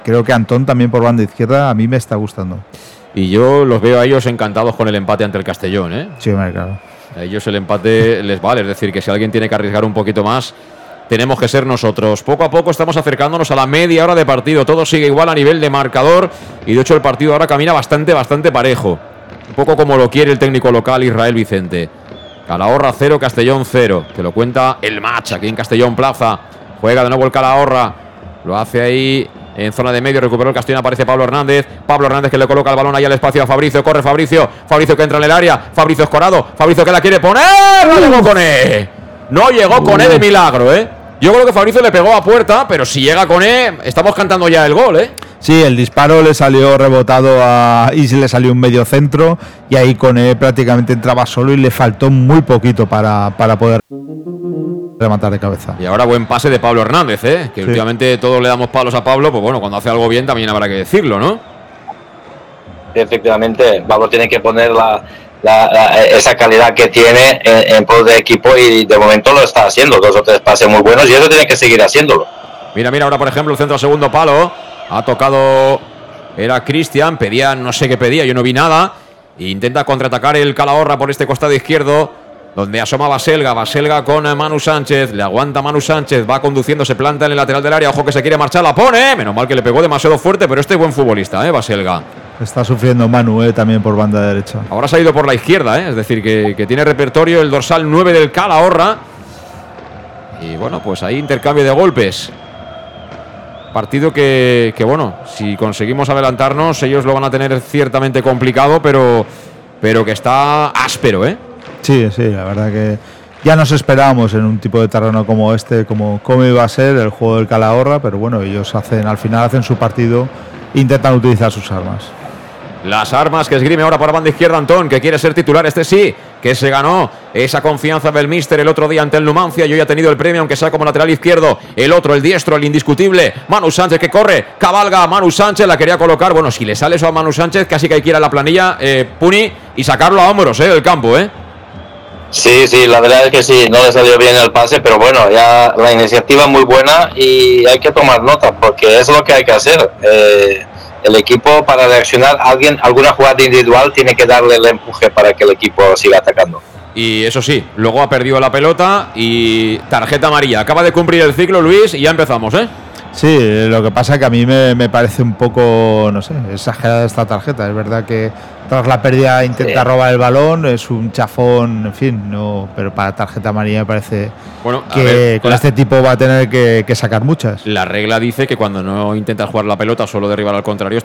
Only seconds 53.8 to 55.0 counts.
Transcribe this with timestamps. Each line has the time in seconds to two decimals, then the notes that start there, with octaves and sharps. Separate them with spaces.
53.91 C#3
54.08 D#3
54.26 F3
54.43 F3
54.52 D#3
54.63 F3